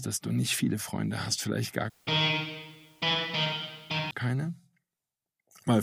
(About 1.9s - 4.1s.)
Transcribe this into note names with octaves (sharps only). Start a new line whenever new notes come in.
D#3
E3
D#3
D#3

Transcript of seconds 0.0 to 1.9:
dass du nicht viele Freunde hast, vielleicht gar